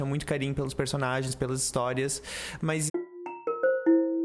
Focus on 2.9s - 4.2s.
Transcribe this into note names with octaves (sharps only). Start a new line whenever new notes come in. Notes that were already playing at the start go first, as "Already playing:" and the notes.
F4
A#5
A#4
C5
E4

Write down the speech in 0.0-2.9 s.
muito carinho pelos personagens, pelas histórias, mas